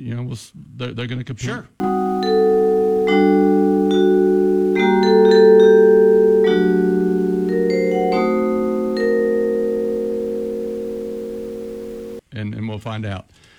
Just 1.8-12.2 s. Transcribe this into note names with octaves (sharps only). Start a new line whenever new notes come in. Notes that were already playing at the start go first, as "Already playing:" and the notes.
Already playing: G3 C4 D#4 F#4 F#5
A4
G3 D4 F#4
F#4
G3 A#3 F#4 G4
A4
G4
A4
G4
F#3 A3 D4 F#4
A#4
C5
F#5
A3 C4 D#4 F#4 C5
A#4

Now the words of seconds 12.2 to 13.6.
And, and we'll find out.